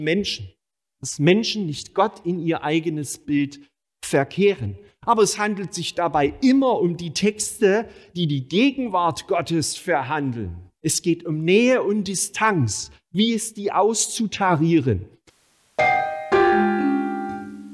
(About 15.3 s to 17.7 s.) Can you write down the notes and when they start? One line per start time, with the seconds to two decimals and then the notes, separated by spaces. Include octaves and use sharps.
15.79 D#5 F#5 G5 C7
16.32 F4 G4 G#6
16.52 G#3
16.79 C#4 D4